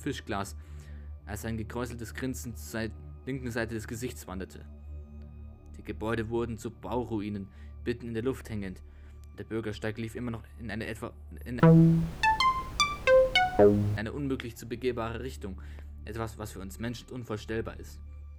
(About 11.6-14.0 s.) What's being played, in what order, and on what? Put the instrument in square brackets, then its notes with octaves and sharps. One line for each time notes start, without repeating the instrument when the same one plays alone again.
[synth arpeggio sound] E3
A5
C6
D6
C5
F#5
G#2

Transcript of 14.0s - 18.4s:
eine unmöglich zu begehbare Richtung, etwas, was für uns Menschen unvorstellbar ist.